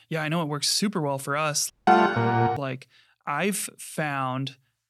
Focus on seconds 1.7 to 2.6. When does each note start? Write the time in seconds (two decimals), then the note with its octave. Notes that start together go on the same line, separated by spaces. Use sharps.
1.87 G3 A3 F4 F#5
2.16 A#2